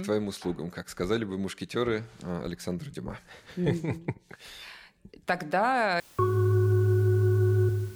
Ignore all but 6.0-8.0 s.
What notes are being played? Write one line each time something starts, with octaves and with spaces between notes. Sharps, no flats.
G#2 F#4